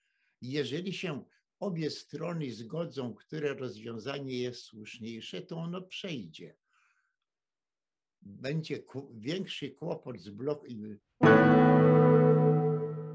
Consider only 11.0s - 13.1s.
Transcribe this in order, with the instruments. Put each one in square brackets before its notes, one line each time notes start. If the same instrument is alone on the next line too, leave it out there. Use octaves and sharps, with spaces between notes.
[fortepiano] A2 A3 F#6 [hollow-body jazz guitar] D#3 C#5 [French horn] B3 [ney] A4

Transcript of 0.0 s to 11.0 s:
Jeżeli się obie strony zgodzą, które rozwiązanie jest słuszniejsze, to ono przejdzie. Będzie większy kłopot z blok,